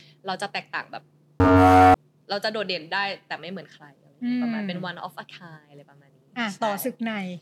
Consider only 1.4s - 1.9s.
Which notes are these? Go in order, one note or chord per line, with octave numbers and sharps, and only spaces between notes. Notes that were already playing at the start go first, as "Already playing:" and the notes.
Already playing: F#2
F#5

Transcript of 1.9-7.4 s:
เราจะโดดเด่นได้แต่ไม่เหมือนใครอะไรเงี้ยประมาณเป็น one of a kind อะไรประมาณนี้อะต่อใช่ศึกใน